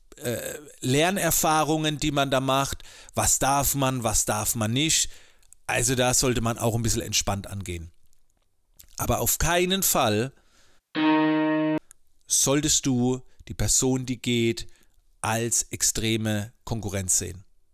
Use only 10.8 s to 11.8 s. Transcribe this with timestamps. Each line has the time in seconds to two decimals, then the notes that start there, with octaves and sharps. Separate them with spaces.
10.96 D#3